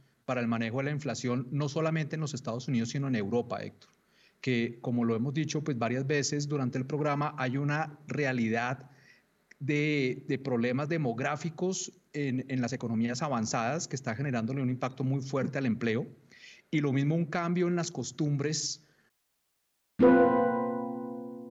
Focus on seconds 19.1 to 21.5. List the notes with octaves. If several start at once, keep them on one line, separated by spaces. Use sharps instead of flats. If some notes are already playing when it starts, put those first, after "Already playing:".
A#3 C4 F4 B4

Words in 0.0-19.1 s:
para el manejo de la inflación, no solamente en los Estados Unidos, sino en Europa, Héctor. Que, como lo hemos dicho pues, varias veces durante el programa, hay una realidad de, problemas demográficos en, en, las economías avanzadas que está generándole un impacto muy fuerte al empleo. Y lo mismo un cambio en las costumbres